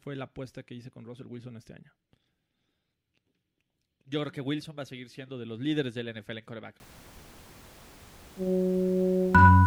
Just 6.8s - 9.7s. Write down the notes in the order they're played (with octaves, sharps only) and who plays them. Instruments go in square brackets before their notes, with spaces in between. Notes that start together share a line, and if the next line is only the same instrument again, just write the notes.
[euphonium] F#3
[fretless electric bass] F#2 [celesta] B5 F#6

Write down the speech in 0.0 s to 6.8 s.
fue la apuesta que hice con Russell Wilson este año. Yo creo que Wilson va a seguir siendo de los líderes del NFL en quarterback